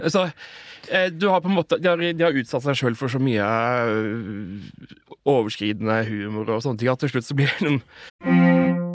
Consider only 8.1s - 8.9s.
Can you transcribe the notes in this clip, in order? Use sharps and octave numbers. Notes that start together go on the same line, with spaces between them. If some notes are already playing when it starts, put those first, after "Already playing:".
F3 C4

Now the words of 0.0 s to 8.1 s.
Så uh, du har på en måte De har, de har utsatt seg sjøl for så mye uh, overskridende humor og sånne ting at til slutt så blir det noen,